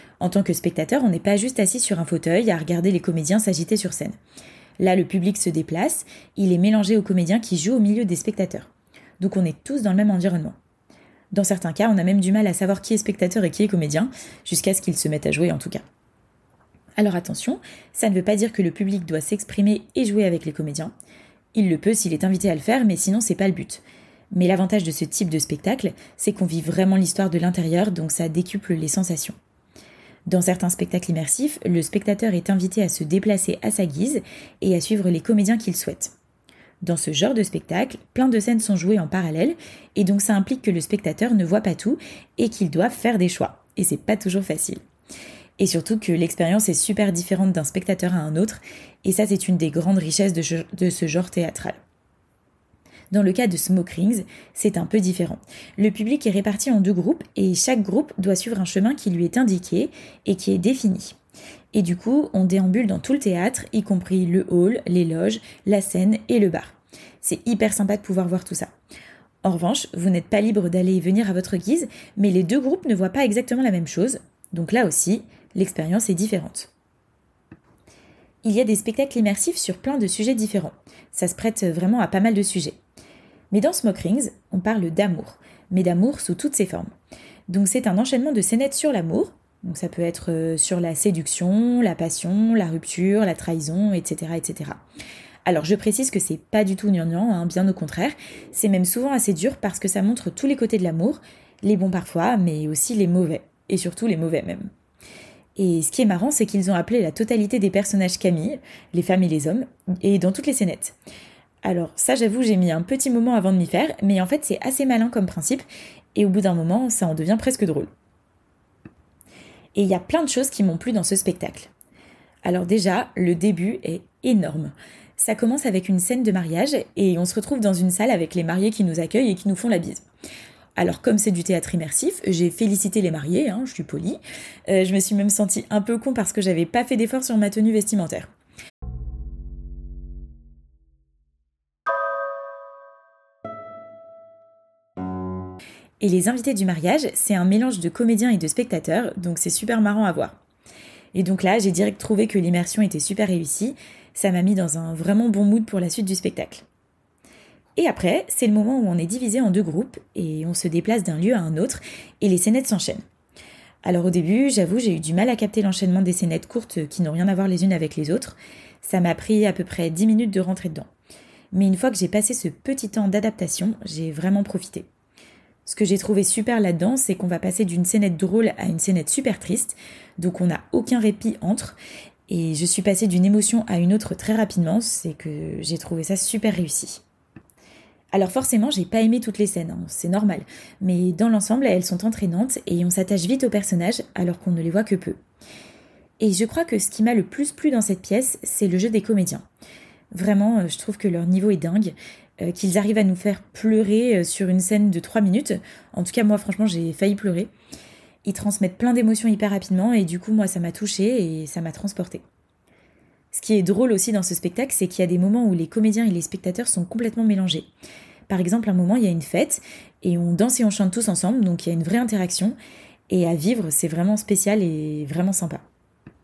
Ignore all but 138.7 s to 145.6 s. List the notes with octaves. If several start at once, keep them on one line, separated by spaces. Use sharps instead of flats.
F#1 B1
C#5 E5 B5 C#6 D#6 G6
E5
F#2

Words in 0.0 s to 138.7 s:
en tant que spectateur, on n'est pas juste assis sur un fauteuil à regarder les comédiens s'agiter sur scène. Là, le public se déplace, il est mélangé aux comédiens qui jouent au milieu des spectateurs. Donc on est tous dans le même environnement. Dans certains cas, on a même du mal à savoir qui est spectateur et qui est comédien, jusqu'à ce qu'ils se mettent à jouer en tout cas. Alors attention, ça ne veut pas dire que le public doit s'exprimer et jouer avec les comédiens. Il le peut s'il est invité à le faire, mais sinon c'est pas le but. Mais l'avantage de ce type de spectacle, c'est qu'on vit vraiment l'histoire de l'intérieur, donc ça décuple les sensations. Dans certains spectacles immersifs, le spectateur est invité à se déplacer à sa guise et à suivre les comédiens qu'il souhaite. Dans ce genre de spectacle, plein de scènes sont jouées en parallèle, et donc ça implique que le spectateur ne voit pas tout et qu'il doit faire des choix. Et c'est pas toujours facile et surtout que l'expérience est super différente d'un spectateur à un autre, et ça c'est une des grandes richesses de, ce genre théâtral. Dans le cas de Smoke Rings, c'est un peu différent. Le public est réparti en deux groupes et chaque groupe doit suivre un chemin qui lui est indiqué et qui est défini. Et du coup, on déambule dans tout le théâtre, y compris le hall, les loges, la scène et le bar. C'est hyper sympa de pouvoir voir tout ça. En revanche, vous n'êtes pas libre d'aller et venir à votre guise, mais les deux groupes ne voient pas exactement la même chose. Donc là aussi, l'expérience est différente. Il y a des spectacles immersifs sur plein de sujets différents. Ça se prête vraiment à pas mal de sujets. Mais dans Smoke Rings, on parle d'amour, mais d'amour sous toutes ses formes. Donc c'est un enchaînement de scénettes sur l'amour. Donc ça peut être euh, sur la séduction, la passion, la rupture, la trahison, etc., etc. Alors je précise que c'est pas du tout gnangnan, hein, bien au contraire. C'est même souvent assez dur parce que ça montre tous les côtés de l'amour, les bons parfois, mais aussi les mauvais, et surtout les mauvais même. Et ce qui est marrant, c'est qu'ils ont appelé la totalité des personnages Camille, les femmes et les hommes, et dans toutes les scénettes. Alors ça j'avoue j'ai mis un petit moment avant de m'y faire, mais en fait c'est assez malin comme principe, et au bout d'un moment ça en devient presque drôle. Et il y a plein de choses qui m'ont plu dans ce spectacle. Alors déjà, le début est énorme. Ça commence avec une scène de mariage et on se retrouve dans une salle avec les mariés qui nous accueillent et qui nous font la bise. Alors comme c'est du théâtre immersif, j'ai félicité les mariés, hein, je suis polie. Euh, je me suis même sentie un peu con parce que j'avais pas fait d'effort sur ma tenue vestimentaire.